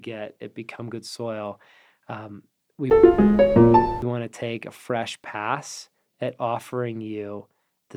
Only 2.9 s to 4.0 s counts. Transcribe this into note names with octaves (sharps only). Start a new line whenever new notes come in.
A4
F4
G#3
C#5
A#2
A5